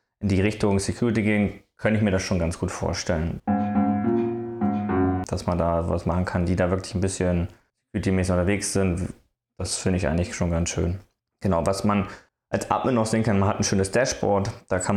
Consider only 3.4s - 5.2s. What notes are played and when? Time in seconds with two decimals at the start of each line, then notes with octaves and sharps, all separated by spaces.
3.47 G#2
3.75 G#2
4.04 A#2
4.61 G#2
4.89 F#2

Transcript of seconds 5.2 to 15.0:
dass man da was machen kann, die da wirklich ein bisschen security-mäßig unterwegs sind. Das finde ich eigentlich schon ganz schön. Genau, was man als Admin noch sehen kann, man hat ein schönes Dashboard, da kann